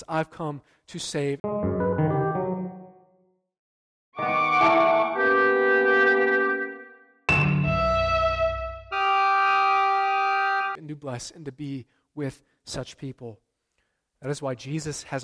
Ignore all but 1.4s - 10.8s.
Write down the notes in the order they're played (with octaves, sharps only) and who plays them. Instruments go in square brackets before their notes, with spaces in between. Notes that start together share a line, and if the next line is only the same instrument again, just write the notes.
[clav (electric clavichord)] G#3
F#2
B4
D#3
G4
F#3
[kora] D#3 B3 [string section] F#5 C#6 D6
[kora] E3 A3 A#3
[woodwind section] A#3 B3 C#4 G4
[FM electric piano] F#2 D3 F#3 [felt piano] E7
[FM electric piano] B1 F#2 [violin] E5
[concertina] G4 D6 D#6 F6